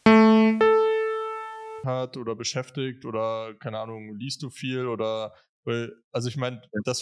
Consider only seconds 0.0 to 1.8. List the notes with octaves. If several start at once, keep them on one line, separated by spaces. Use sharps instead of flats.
A3
A4